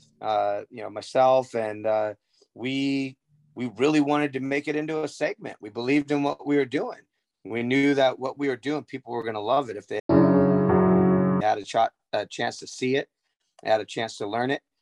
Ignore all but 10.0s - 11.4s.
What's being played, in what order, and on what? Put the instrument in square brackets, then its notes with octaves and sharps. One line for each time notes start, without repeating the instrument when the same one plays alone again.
[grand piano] F#2 C#3 F#3 [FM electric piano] D4 E4
[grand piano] F#2 C#3 F#3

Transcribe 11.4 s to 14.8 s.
had a, shot, a chance to see it, had a chance to learn it.